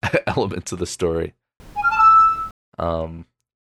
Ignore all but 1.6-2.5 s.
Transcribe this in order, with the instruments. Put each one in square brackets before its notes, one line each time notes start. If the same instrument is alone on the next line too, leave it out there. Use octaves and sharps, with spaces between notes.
[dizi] G#5
F6
A5
E6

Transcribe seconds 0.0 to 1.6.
elements of the story.